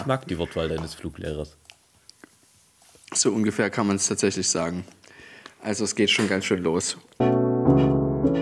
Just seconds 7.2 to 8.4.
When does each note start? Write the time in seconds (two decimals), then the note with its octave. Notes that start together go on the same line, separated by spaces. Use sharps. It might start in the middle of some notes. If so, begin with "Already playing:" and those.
Already playing: B2 A3 C#4 F#4
7.65 C#2 C#3 E3 A3 F#4
8.23 E3 C#4 A4